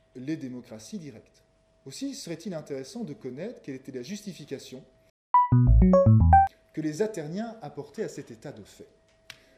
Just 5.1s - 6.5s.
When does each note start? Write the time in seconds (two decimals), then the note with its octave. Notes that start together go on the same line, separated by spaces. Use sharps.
5.34 B5
5.52 B2
5.67 A1
5.82 F#3
5.93 C#5
6.06 A2
6.20 E2
6.33 G5